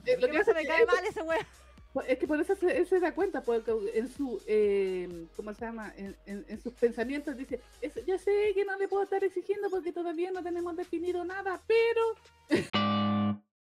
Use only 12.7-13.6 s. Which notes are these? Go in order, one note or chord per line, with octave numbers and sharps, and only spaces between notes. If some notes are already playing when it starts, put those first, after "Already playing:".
G#2 D5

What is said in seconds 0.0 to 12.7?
Eh, lo que pasa me cae mal ese huevo. Pues, es que por eso se, él se da cuenta, porque en su, eh, ¿cómo se llama? En, en, sus pensamientos dice, yo sé que no le puedo estar exigiendo porque todavía no tenemos definido nada, pero...